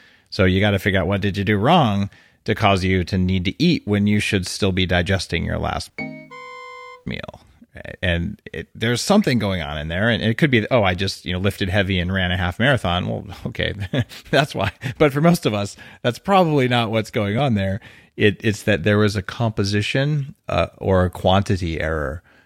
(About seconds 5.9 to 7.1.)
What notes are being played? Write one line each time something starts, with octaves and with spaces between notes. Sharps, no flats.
D#3 A3 C4 D#4 C#7
B4 C6